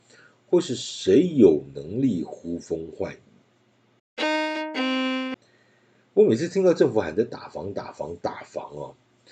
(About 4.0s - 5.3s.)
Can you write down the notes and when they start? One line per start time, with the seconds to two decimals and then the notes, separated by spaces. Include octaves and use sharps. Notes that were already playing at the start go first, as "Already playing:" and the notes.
4.18 D#4
4.74 C4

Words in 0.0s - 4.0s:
或是谁有能力呼风唤雨？